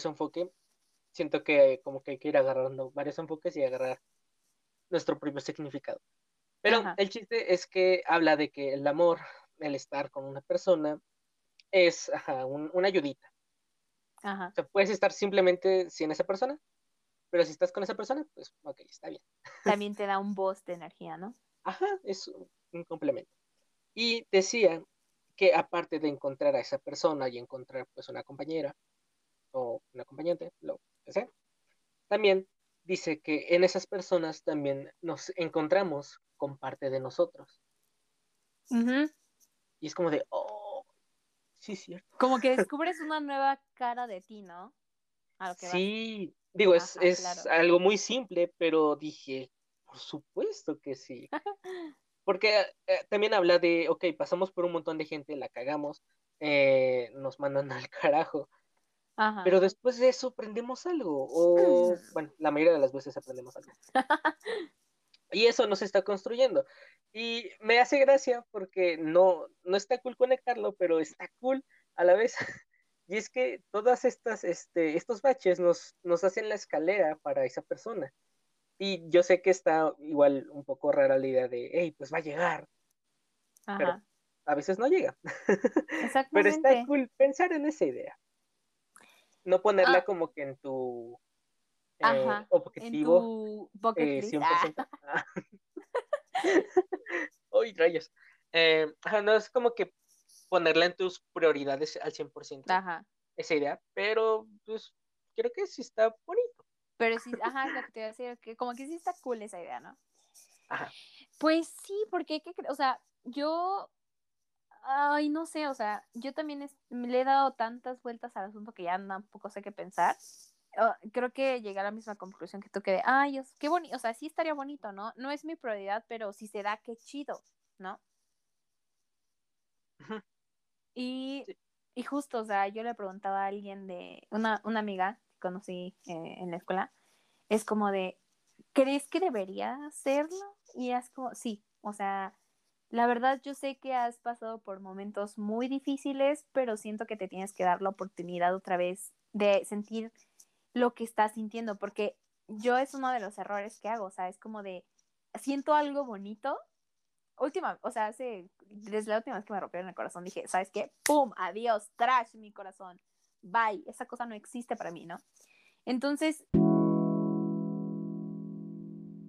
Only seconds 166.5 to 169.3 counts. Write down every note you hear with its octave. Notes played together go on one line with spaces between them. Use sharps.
E3 G#3 C#4 E4 F#4